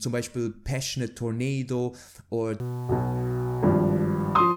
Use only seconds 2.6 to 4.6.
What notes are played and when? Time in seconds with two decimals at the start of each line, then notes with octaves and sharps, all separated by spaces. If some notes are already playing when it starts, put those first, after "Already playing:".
Already playing: B2
2.89 B1 B2
3.63 G#1 G2 F3
4.35 F3 C6 D#6